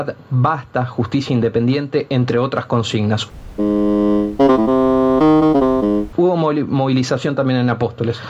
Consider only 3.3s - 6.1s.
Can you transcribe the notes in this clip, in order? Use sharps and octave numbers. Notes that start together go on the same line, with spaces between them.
G#2
C#3
C3
A2
C3
D#3
D#3
C#3
C3
G#2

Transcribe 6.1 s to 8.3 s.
Hubo movilización también en Apóstoles.